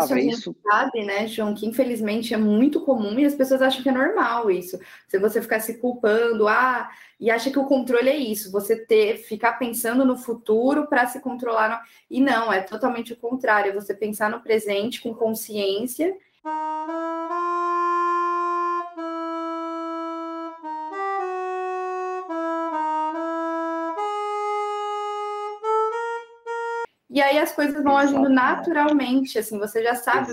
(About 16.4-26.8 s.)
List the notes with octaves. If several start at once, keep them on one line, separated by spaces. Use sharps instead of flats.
D#4
E4
F4
E4
D#4
G4
F#4
E4
D#4
E4
G#4
A4
A#4
A#4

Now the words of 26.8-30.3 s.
E aí as coisas vão Exatamente. agindo naturalmente, assim, você já sabe Exatamente.